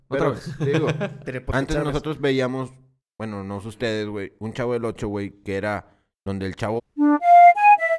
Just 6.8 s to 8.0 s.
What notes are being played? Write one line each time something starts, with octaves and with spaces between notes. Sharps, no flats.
D4
F5
G#5
E5